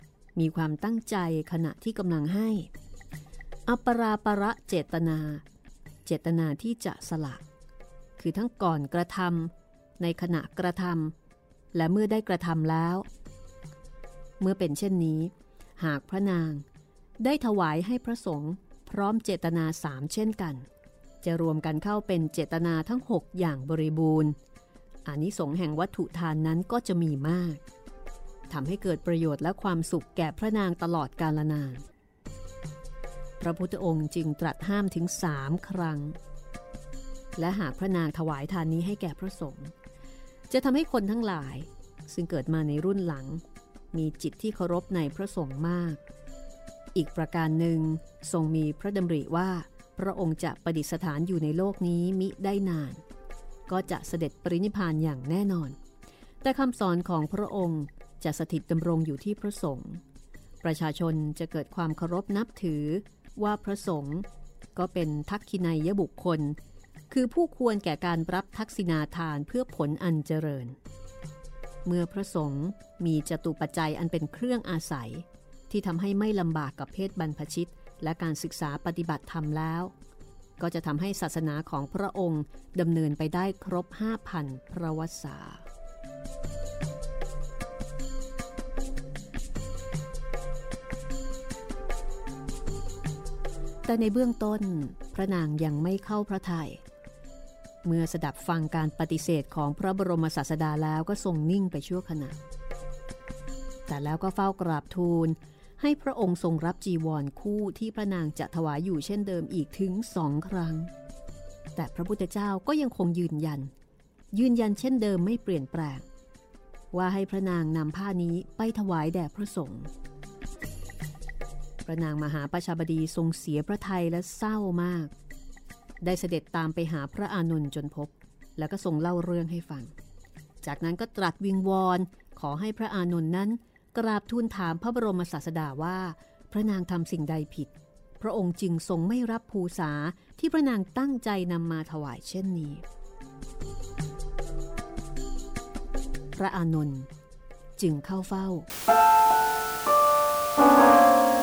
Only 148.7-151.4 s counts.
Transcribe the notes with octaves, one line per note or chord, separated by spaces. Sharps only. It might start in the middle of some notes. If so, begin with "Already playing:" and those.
A4 F5 G5 A5
F#5
D5
B3 C#4 D4
A#3 C4 A#4 C#5